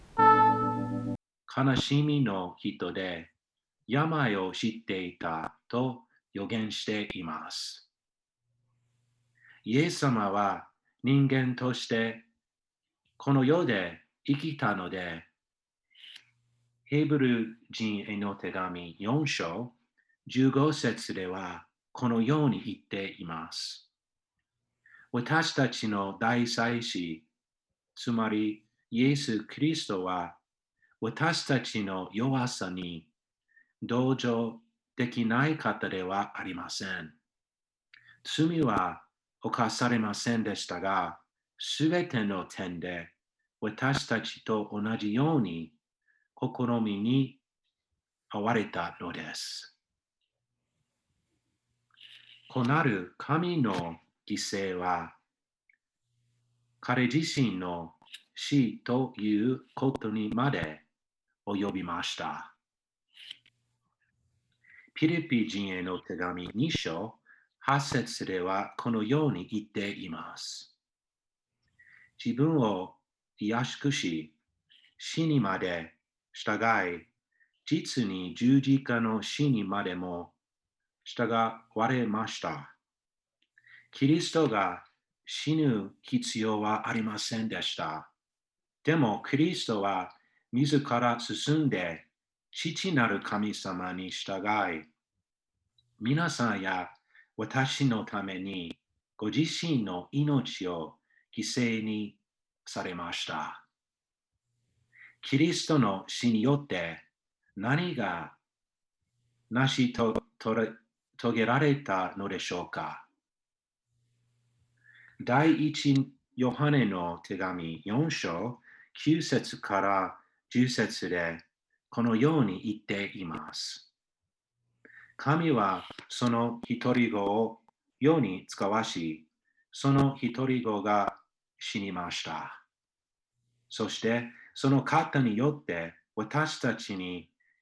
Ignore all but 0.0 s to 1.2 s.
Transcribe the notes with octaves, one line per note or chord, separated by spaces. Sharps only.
A#2 G3 B3 D4 A4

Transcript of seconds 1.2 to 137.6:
悲しみの人で病を知っていたと予言しています。イエス様は人間としてこの世で生きたので、ヘブル人への手紙4章 15節ではこのように言っています。私たちの大祭司、つまりイエス・キリストは私たちの弱さに同情できない方ではありません。罪は犯されませんでしたが、すべての点で私たちと同じように試みに遭われたのです。こなる神の犠牲は、彼自身の死ということにまで及びました。ピリピ人への手紙2章 8節ではこのように言っています。自分を癒しくし、死にまで従い、実に十字架の死にまでも従われました。キリストが死ぬ必要はありませんでした。でも、キリストは自ら進んで父なる神様に従い、皆さんや私のためにご自身の命を犠牲にされました。キリストの死によって何が成しと遂げられたのでしょうか 第一ヨハネの手紙4章 9節から 10節で このように言っています。神はその一人子を世に使わし、その一人子が死にました。そしてその方によって私たちに